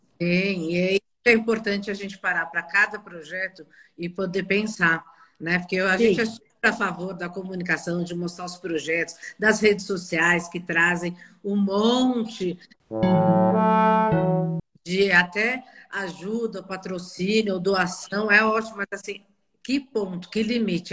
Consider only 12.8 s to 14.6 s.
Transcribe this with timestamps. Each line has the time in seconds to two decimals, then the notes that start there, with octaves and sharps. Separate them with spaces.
12.92 A2
13.03 F#3
13.15 E3
13.27 F#3
13.52 A3
14.11 E3 F#3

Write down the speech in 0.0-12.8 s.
Sim, e é importante a gente parar para cada projeto e poder pensar, né? Porque a Sim. gente é super a favor da comunicação, de mostrar os projetos, das redes sociais que trazem um monte